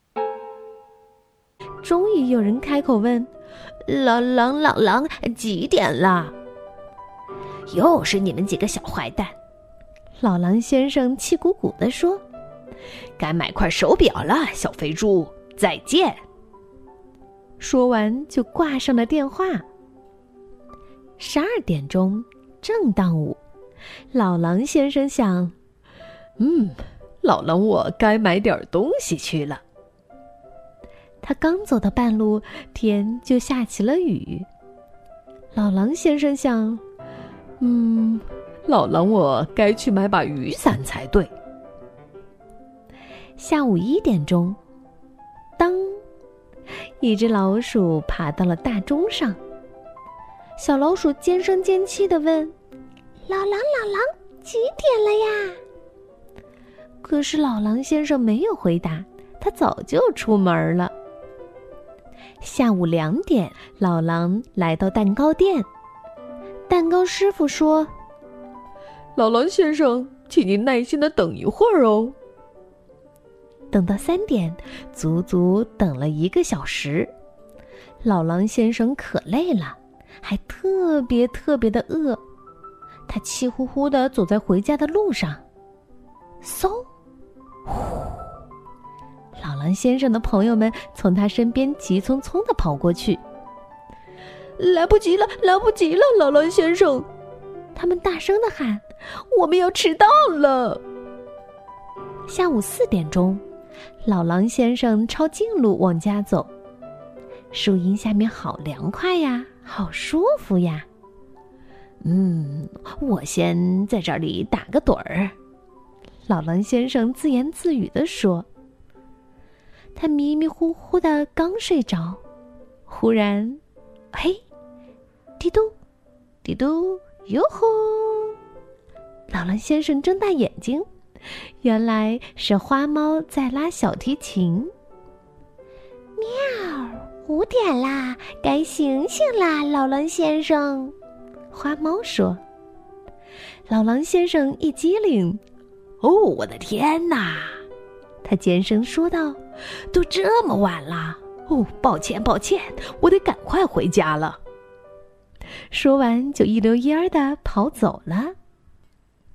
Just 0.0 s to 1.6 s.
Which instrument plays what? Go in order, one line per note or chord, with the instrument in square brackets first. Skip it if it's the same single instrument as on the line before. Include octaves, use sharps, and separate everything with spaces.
[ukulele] A4 C5 G#5 A#5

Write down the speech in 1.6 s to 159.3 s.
终于有人开口问：“老狼，老狼，几点了？”又是你们几个小坏蛋！老狼先生气鼓鼓地说：“该买块手表了，小肥猪，再见。”说完就挂上了电话。十二点钟。正当午，老狼先生想：“嗯，老狼，我该买点东西去了。”他刚走到半路，天就下起了雨。老狼先生想：“嗯，老狼，我该去买把雨伞才对。”下午一点钟，当，一只老鼠爬到了大钟上。小老鼠尖声尖气的问：“老狼，老狼，几点了呀？”可是老狼先生没有回答，他早就出门了。下午两点，老狼来到蛋糕店，蛋糕师傅说：“老狼先生，请您耐心的等一会儿哦。”等到三点，足足等了一个小时，老狼先生可累了。还特别特别的饿，他气呼呼的走在回家的路上。嗖，呼！老狼先生的朋友们从他身边急匆匆的跑过去。来不及了，来不及了，老狼先生！他们大声的喊：“我们要迟到了！”下午四点钟，老狼先生抄近路往家走，树荫下面好凉快呀。好舒服呀！嗯，我先在这里打个盹儿。老狼先生自言自语的说。他迷迷糊糊的刚睡着，忽然，嘿，滴嘟，滴嘟，哟吼！老狼先生睁大眼睛，原来是花猫在拉小提琴。喵。五点啦，该醒醒啦，老狼先生。花猫说：“老狼先生一激灵，哦，我的天哪！”他尖声说道：“都这么晚了，哦，抱歉，抱歉，我得赶快回家了。”说完就一溜烟儿的跑走了。